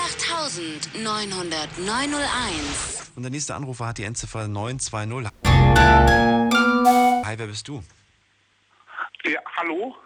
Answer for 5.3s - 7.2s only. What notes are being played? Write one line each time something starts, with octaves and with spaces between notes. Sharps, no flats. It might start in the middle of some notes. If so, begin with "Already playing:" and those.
F1 C2 A#2 D4 F#4 G#4
C#2 E4 A4 F#6
A#3 G#5
B3 D6 F6
F#5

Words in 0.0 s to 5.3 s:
0890901. Und der nächste Anrufer hat die Endziffer 920.